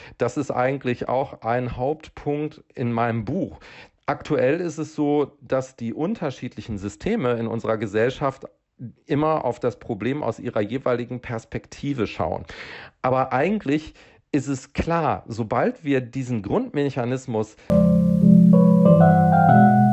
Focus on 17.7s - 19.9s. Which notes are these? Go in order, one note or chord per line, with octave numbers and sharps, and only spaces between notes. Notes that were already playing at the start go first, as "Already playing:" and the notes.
Already playing: E2 C#3 F3 G#3 C5 D5
C3 F3 G#3
B4 C#5
G2 E3 G3 C5 D5
E5 F#5
F5 G5
B2 G#3 E5 F#5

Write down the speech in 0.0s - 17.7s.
das ist eigentlich auch ein Hauptpunkt in meinem Buch. Aktuell ist es so, dass die unterschiedlichen Systeme in unserer Gesellschaft immer auf das Problem aus ihrer jeweiligen Perspektive schauen. Aber eigentlich ist es klar, sobald wir diesen Grundmechanismus